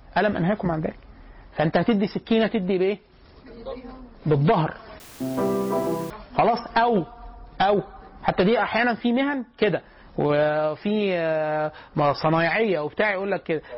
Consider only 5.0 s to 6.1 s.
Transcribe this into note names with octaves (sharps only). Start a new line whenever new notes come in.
C3
G3 B3 E4 G4
C3
G3 B3 E4 G4
E3